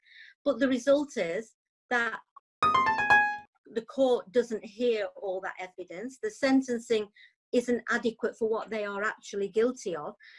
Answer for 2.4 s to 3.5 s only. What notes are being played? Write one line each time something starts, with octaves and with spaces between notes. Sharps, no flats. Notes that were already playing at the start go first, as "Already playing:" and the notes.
D#6
C6
A5
G#5
G#5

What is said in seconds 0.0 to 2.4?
But the result is that